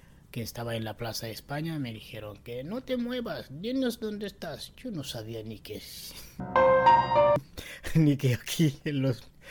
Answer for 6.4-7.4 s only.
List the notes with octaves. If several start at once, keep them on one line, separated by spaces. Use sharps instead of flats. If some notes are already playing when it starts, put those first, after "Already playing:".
Already playing: C2 C3 F#3
C5
A#5
D5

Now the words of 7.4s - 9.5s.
ni que aquí en los,